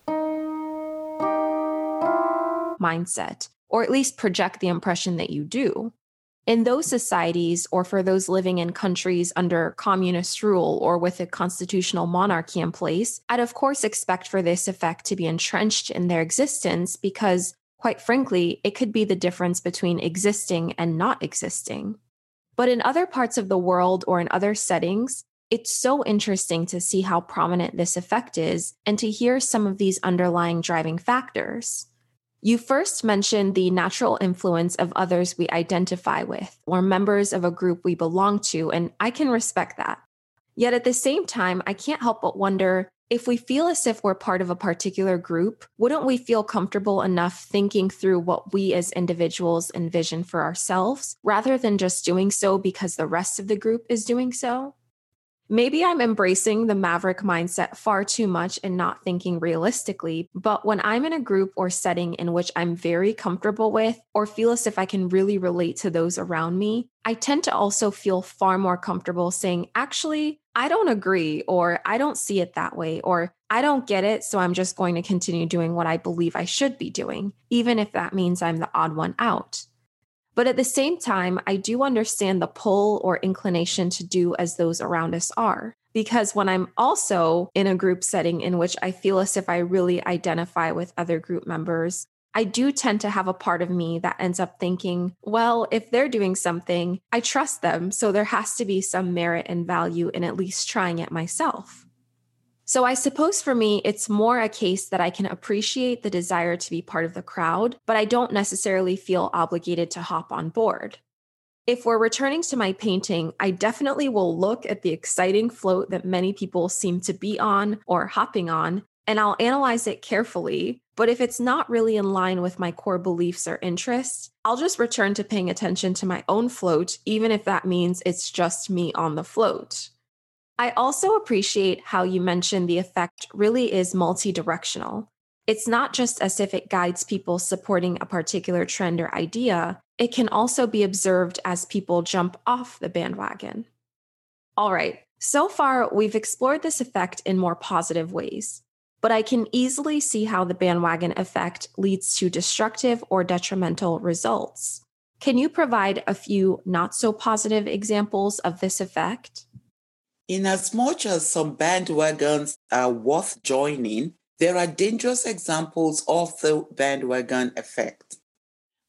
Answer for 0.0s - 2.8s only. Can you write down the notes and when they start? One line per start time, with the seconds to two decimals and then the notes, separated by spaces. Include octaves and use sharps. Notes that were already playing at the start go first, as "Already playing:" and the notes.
0.08 D#4
1.20 D#4 G4
2.01 E4 F4